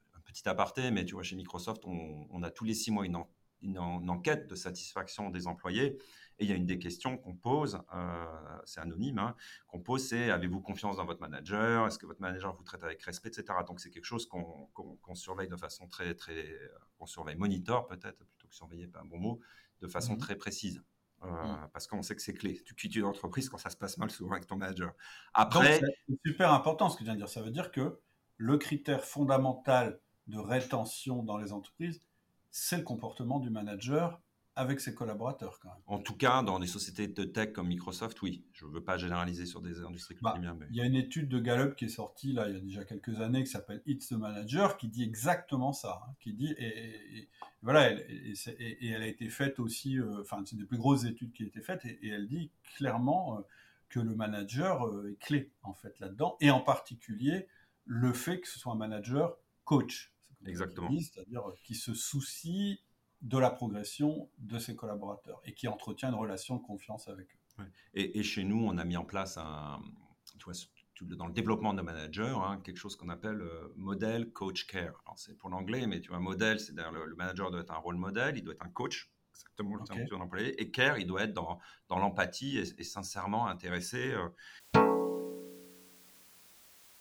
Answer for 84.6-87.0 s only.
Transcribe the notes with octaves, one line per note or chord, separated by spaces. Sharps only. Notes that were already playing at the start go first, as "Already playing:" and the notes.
F#3 A3 C#4 D#4 B4